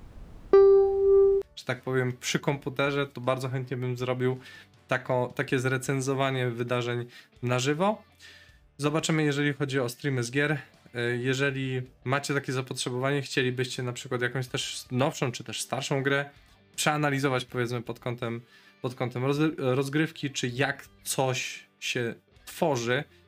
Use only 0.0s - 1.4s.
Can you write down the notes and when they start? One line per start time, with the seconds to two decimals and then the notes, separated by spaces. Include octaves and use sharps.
0.53 G4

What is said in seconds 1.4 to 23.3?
że tak powiem, przy komputerze, to bardzo chętnie bym zrobił taką, takie zrecenzowanie wydarzeń na żywo. Zobaczymy, jeżeli chodzi o streamy z gier. E, jeżeli macie takie zapotrzebowanie, chcielibyście na przykład jakąś też nowszą czy też starszą grę przeanalizować powiedzmy pod kątem, pod kątem rozgrywki, czy jak coś się tworzy